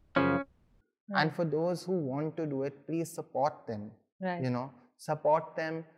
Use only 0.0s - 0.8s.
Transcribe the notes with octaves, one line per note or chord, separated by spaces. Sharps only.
F#2 C#3 F3 C#4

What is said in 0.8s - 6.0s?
Right. And for those who want to do it, please support them Right. you know support them